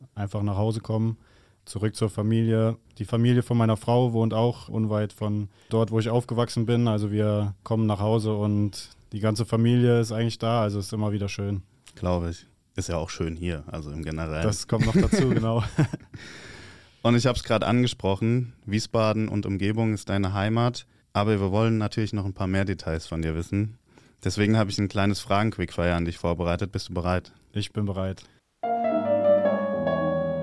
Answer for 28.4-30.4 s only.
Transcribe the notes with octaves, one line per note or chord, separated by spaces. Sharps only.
A#3 F5
E5
G#2
D5
G3
D5
D5
G#3 C#5
E2
C#5
D#3